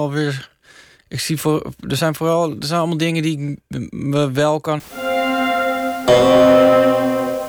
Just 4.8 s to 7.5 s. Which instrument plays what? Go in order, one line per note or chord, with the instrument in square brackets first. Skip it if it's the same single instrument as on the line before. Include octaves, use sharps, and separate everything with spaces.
[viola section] C4 F5
[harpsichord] B2 [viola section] C4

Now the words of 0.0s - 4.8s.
alweer. Ik zie voor, er zijn vooral er zijn allemaal dingen die ik me wel kan